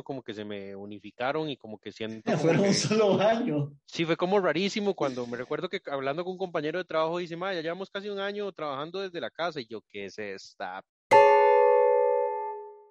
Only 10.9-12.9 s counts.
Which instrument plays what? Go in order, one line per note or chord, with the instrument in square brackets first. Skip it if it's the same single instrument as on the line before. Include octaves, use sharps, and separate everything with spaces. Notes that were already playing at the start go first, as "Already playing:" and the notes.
[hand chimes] G#4 A5 C7 [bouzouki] B4 C#5